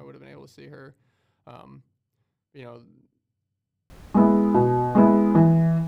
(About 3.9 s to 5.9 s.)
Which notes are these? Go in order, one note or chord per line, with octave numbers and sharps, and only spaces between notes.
G#3 B3 E4
B2
G#3 B3 E4
E3